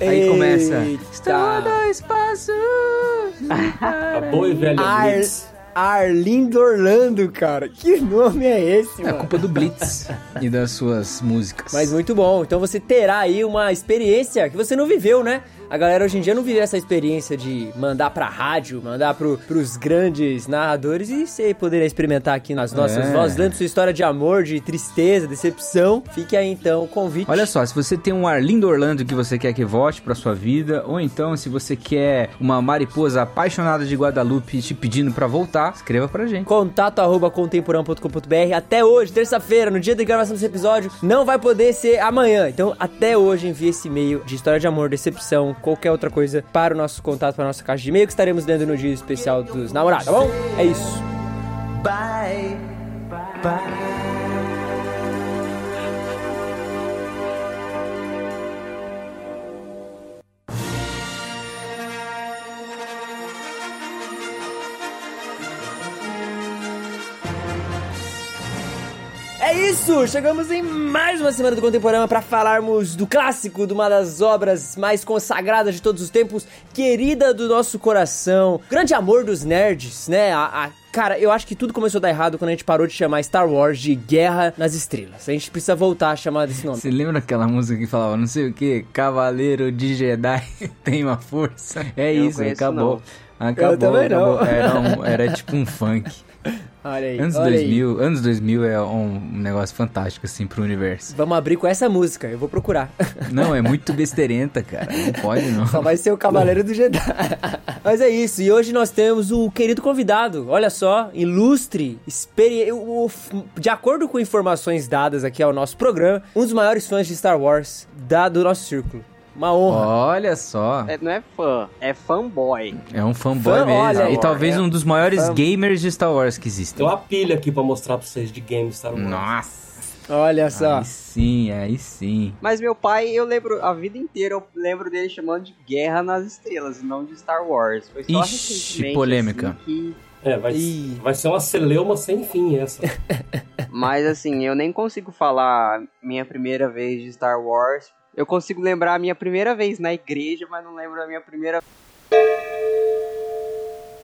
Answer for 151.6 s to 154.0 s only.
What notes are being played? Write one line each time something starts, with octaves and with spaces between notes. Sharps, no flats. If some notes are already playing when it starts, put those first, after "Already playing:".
A4 D#5 F5